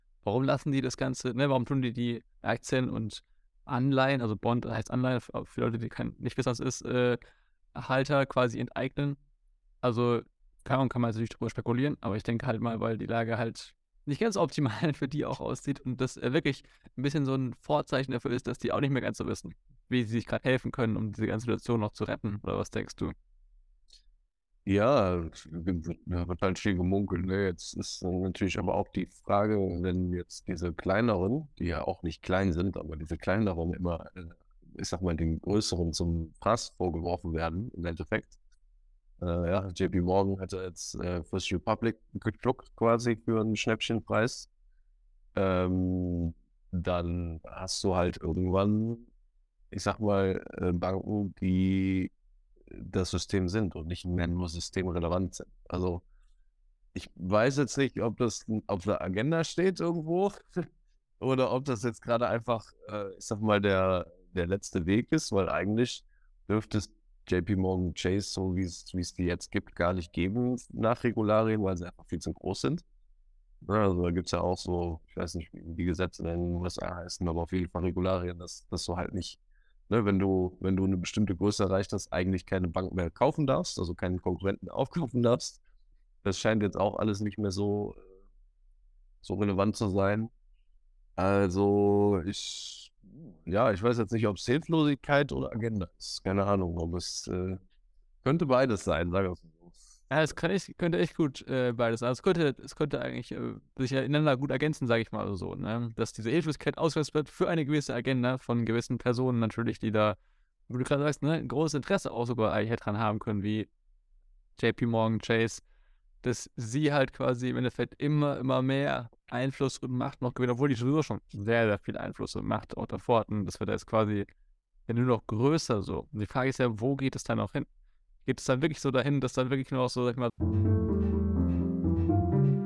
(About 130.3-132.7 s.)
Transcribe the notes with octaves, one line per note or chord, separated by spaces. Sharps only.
F2 A2
G2
G2 A3
F2
E2 G3
G3
F2
G3
F2 E3
F2
G2 F4
F2
C#3 G3